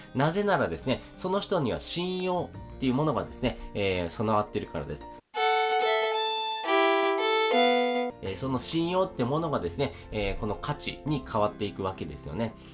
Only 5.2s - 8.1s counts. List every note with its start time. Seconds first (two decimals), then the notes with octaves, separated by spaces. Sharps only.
5.36 A4 F#5
5.81 A4 E5
6.13 A5
6.65 E4 G4
7.19 A4
7.51 B3 F5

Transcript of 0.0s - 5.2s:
なぜならですね、その人には信用っていうものがですね、えー、備わってるからです。